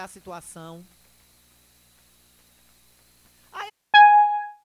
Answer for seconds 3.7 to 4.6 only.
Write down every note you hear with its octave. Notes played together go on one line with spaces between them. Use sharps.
G#5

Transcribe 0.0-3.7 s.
a situação? Aí